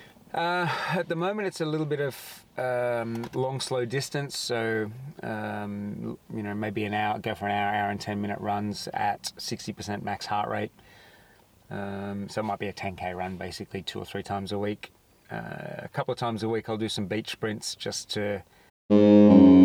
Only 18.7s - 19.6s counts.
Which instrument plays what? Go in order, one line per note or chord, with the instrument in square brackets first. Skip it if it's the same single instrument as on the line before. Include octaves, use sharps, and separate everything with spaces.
[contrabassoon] G#2
F#2